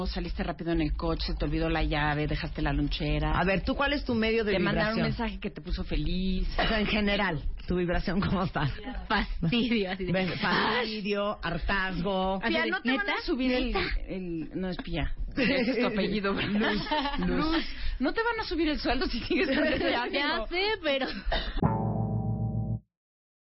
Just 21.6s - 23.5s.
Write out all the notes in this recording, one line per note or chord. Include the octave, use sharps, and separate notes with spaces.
A#1 A2 D#3 G3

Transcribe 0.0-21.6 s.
¿Saliste rápido en el coche? ¿Se te olvidó la llave? ¿Dejaste la lonchera? A ver, ¿tú cuál es tu medio de Te mandaron un vibración? mensaje que te puso feliz. O sea, en general, tu vibración, ¿cómo está? Fastidio. Así de- Fastidio, hartazgo. Pía, no te van ¿neta? a subir el, el- No es Pía. Ese es tu apellido, ¿verdad? Luz. No te van a subir el sueldo si sigues con ese Ya sé, pero